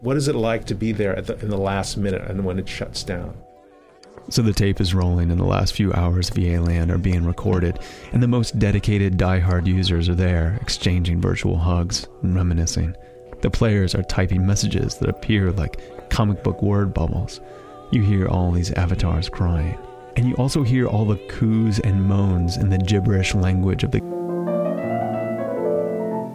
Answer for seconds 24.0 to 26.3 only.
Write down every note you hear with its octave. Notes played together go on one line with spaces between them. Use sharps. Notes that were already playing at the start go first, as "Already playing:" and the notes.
Already playing: F3
F3
F3 C5
A#3 D5
C#4 D#5
E5
A#2
F5
A#2 F#5
E5
A#3
C4 C#5
B4
F3 A4
D5
A2 D#5
E5
A3
A#5
C3 A5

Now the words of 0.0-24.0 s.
What is it like to be there the, in the last minute and when it shuts down? So the tape is rolling and the last few hours of EA Land are being recorded, and the most dedicated die-hard users are there, exchanging virtual hugs and reminiscing. The players are typing messages that appear like comic book word bubbles. You hear all these avatars crying. And you also hear all the coos and moans in the gibberish language of the